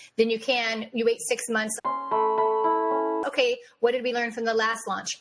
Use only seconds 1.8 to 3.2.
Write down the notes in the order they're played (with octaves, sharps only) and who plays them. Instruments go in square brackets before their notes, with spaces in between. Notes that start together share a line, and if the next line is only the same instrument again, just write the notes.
[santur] C#4 C6
A3 B5
A3 B5
E4
C#4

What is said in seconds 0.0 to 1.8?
than you can. You wait six months.